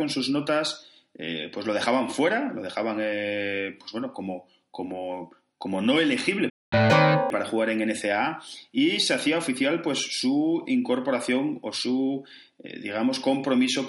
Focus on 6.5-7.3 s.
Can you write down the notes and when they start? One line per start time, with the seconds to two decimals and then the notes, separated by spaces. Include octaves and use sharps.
6.73 A2 A3 D5 F#6
6.90 D#3 A#3 C4 B4 C#5